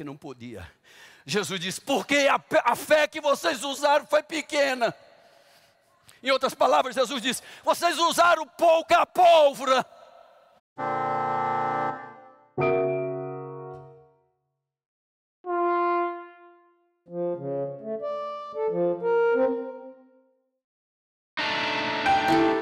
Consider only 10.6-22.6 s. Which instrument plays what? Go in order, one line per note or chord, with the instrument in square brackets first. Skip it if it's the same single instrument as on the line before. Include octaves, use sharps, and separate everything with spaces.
[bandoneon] A#2 D3 C4 D4
[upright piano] C#3 F#4 A#4 E5 D#6 D7
[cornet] F4
[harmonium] F3
C#3
A3
D5
A4
F3
A#4
C4
[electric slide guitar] A3 D4 D#4
[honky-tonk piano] G5
[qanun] E4 G4 A4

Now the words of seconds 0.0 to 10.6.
não podia. Jesus disse: Porque a, a fé que vocês usaram foi pequena. Em outras palavras, Jesus disse: Vocês usaram pouca pólvora.